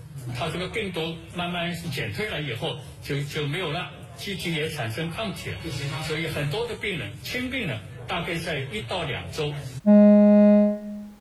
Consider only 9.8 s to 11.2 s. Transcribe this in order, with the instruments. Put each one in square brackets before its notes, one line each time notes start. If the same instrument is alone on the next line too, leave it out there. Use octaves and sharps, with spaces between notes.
[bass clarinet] G#3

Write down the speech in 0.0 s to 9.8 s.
它这个病毒慢慢减退了以后，就就没有了，机体也产生抗体了，所以很多的病人轻病人大概在一到两周，